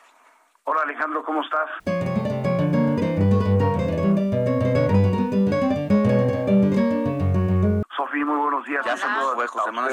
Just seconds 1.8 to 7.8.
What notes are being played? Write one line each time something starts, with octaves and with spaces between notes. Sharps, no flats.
F3 C#5
C3
C#5
A3
C3 D5
F3 C#5
D3
A#3 C#5
D4
B4
E3 C5
G2 B4
A3
G2 B4
C#3 A#4
E2
C5
E3 D5
C#5
G3
G3 D5
B2
C4 C#5
B2 C5
D3 C#5
G2 A#4
B4
F#3
A#4
B3
G3 B4
D3
C#5
C4
D5
D3
G#3 C#5
B2 C#5
C4
B2 C#5
G3 D5
D3
C5
A#3 C#5
D4
C#3
F#2
F#3
F#2
G#3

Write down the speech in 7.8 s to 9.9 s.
Sofía, muy buenos días. Ya saludos, güey, José Manuel.